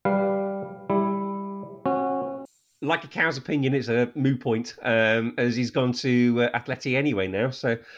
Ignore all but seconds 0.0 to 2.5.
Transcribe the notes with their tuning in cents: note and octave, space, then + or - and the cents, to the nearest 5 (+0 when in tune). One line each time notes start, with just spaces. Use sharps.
G3 +0 B4 +0 F5 +0
G3 +15 E4 +0
C#4 -35 F#4 -10